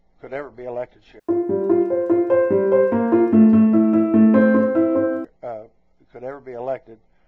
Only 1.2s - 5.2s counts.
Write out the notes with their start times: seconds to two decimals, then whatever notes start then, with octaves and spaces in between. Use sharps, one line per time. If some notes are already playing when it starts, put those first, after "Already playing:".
1.28 F4
1.49 G3
1.69 F4
1.90 C5
2.10 F4
2.30 C5
2.50 G3
2.72 C5
2.92 A#3
3.12 F4
3.33 A3
3.53 A3
3.73 E4
3.93 E4
4.14 A3
4.34 C4
4.54 C4
4.75 E4
4.95 C4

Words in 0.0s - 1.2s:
could ever be elected.